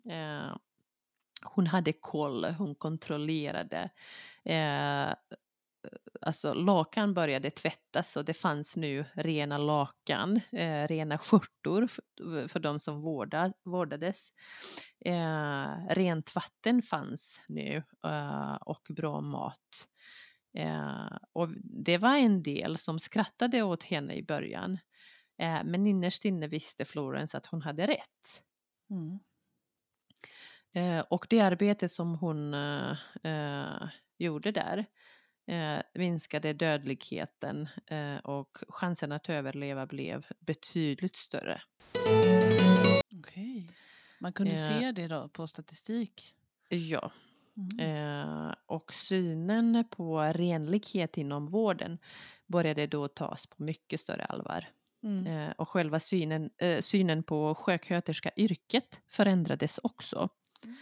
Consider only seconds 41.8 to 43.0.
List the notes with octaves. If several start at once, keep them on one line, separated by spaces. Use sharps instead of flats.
B4
A2 A4
F#3
A2
C#5
F#3 B4
A2
C#5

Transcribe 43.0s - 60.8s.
Okej. Man kunde Eh. se det då på statistik? Ja, Mm. eh, och synen på renlighet inom vården började då tas på mycket större allvar. Mm. Eh, och själva synen, synen på sjuksköterska-yrket förändrades också.